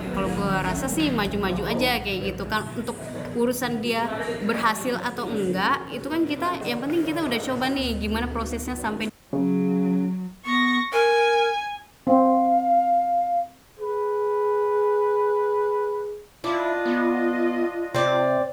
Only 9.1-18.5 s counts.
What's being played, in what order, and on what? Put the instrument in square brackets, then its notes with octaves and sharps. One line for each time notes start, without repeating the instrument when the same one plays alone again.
[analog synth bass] C#3 [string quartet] F#3
[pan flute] B3 [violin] C#6 A#6
[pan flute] A#4 [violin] G#5
[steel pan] C4 [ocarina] F5
[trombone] G#4 [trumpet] B4
[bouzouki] D4 [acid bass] E4 [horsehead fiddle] F4 D#5
[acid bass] B3
[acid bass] C3 [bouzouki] C4 D5